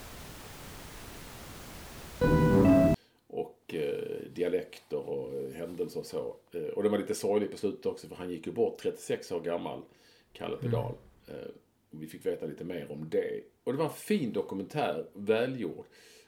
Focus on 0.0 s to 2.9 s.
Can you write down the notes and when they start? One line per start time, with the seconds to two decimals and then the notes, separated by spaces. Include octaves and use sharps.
2.21 E1 D#2 B4
2.50 G#2 C#3 G3
2.65 F2 G#2 C#4 E5
2.80 E1 D#2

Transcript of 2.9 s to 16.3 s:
och eh, dialekter och eh, händelser och så. Och det var lite sorgligt på slutet också för han gick ju bort 36 år gammal, Kalle Pedal. Mm. Vi fick veta lite mer om det. Och det var en fin dokumentär, välgjord.